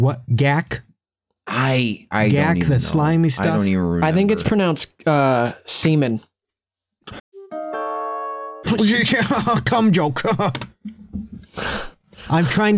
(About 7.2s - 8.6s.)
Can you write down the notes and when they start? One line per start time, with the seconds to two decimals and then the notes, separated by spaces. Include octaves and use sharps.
7.34 G4
7.51 D#4 F5
7.73 A4 C#5 G5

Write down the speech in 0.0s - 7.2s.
what? Gak? I I Yak, don't even the know. slimy I stuff? don't even remember. I think it's pronounced uh, semen.